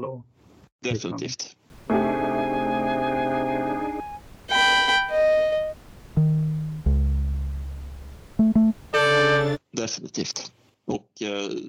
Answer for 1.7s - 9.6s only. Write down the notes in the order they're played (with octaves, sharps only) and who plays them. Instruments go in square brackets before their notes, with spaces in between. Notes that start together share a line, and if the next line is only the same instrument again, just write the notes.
[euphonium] C3 [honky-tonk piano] A3 G4 [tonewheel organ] D4 D#4 G#4 [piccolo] G#5
[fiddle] G5 B5
D#5
[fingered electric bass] D#3
C#2
A3
A3
[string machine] C#3 D4 A6 [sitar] A4 [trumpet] D5 [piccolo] G6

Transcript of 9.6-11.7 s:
Definitivt. Och eh,